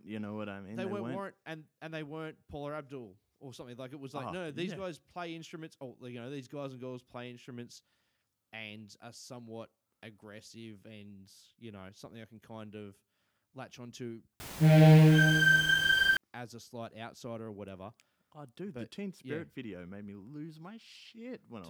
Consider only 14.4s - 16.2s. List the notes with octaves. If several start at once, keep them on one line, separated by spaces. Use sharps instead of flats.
D#3
G6